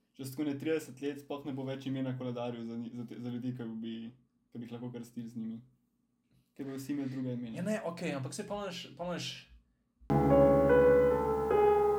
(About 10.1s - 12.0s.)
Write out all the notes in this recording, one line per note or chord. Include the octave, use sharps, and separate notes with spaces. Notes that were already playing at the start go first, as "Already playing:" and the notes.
Already playing: D2 C#3 E3 G#3
C#5
B4
A4
G#4